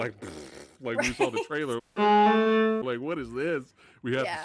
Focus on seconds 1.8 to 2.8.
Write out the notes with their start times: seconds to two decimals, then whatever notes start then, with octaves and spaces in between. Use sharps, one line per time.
1.97 G#3
2.26 A3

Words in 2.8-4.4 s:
Like what is this? We have Yeah.